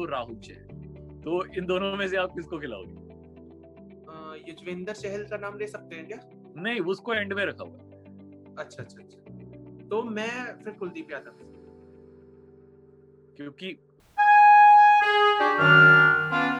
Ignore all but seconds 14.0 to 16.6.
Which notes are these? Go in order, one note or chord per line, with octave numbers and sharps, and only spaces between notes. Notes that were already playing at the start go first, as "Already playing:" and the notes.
G#5
G#4
D4 F#4 G4
F#2 D#3 D4 F6
B3 C#4 D4 F4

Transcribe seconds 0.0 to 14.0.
राहुल चहर तो इन दोनों में से आप किसको खिलाओगे? युजवेंद्र चहल का नाम ले सकते हैं क्या? नहीं उसको एंड में रखा हुआ है। अच्छा अच्छा अच्छा। तो मैं फिर कुलदीप यादव। क्योंकि